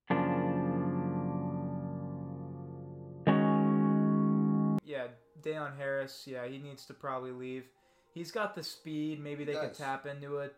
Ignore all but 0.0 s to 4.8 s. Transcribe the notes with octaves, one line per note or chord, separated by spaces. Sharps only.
F#2 C#3 F3 A#3 D4
D#3 G#3 C#4 F#4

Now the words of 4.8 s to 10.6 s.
Yeah, Dayon Harris. Yeah, he needs to probably leave. He's got the speed. Maybe they could tap into it,